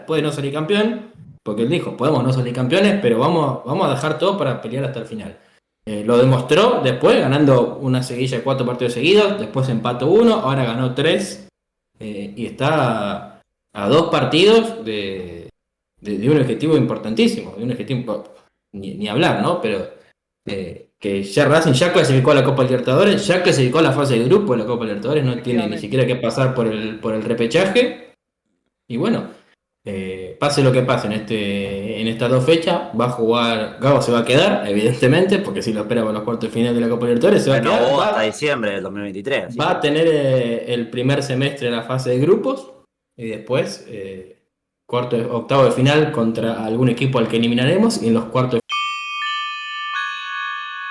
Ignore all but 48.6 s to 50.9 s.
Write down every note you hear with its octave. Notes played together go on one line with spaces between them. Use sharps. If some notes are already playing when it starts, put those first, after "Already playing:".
D6 C#7 D#7 E7 G7
A6 F#7
C#6 F#6 G#6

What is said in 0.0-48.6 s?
Puede no salir campeón, porque él dijo, podemos no salir campeones, pero vamos, vamos a dejar todo para pelear hasta el final. Eh, lo demostró después, ganando una seguilla de cuatro partidos seguidos, después empató uno, ahora ganó tres, eh, y está a dos partidos de, de, de un objetivo importantísimo, de un objetivo, ni, ni hablar, ¿no? Pero eh, que ya Racing ya clasificó a la Copa Libertadores, ya clasificó a la fase de grupo de la Copa Libertadores, no tiene ni siquiera que pasar por el, por el repechaje, y bueno, eh, pase lo que pase en, este, en estas dos fechas, va a jugar, Gago se va a quedar, evidentemente, porque si lo espera para los cuartos de final de la Copa Libertadores, se va a quedar. Va- hasta diciembre del 2023. así Va a que- tener eh, el primer semestre en la fase de grupos y después eh, cuarto, de- octavo de final contra algún equipo al que eliminaremos y en los cuartos